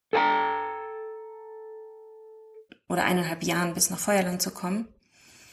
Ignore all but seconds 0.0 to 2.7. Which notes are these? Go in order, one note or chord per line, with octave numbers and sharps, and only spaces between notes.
A4 G5 G#5 A#5